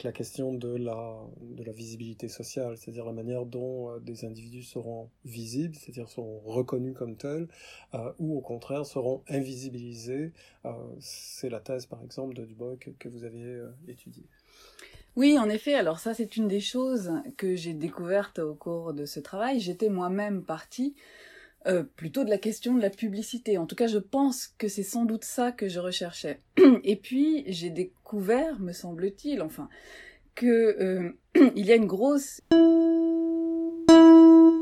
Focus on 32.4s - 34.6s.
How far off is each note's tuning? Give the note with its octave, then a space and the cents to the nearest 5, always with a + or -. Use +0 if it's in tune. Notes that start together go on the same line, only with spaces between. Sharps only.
E4 +0
E4 -15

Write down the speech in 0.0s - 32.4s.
la question de la de la visibilité sociale, c'est-à-dire la manière dont euh, des individus seront visibles, c'est-à-dire seront reconnus comme tels, euh, ou au contraire seront invisibilisés. C'est la thèse par exemple de Dubois que, vous avez étudiée. Oui, en effet. Alors ça, c'est une des choses que j'ai découvertes au cours de ce travail. J'étais moi-même partie euh, plutôt de la question de la publicité. En tout cas, je pense que c'est sans doute ça que je recherchais. Et puis, j'ai découvert, me semble-t-il, enfin, que il y a une grosse,